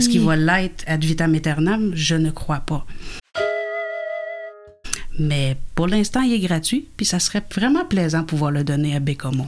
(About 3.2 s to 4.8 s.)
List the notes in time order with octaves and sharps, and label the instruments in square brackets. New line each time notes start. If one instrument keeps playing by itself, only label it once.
[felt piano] G#4 D#5 F6 [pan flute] E5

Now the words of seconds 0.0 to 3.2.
Est-ce qu'il va l'être ad vitam aeternam? Je ne crois pas.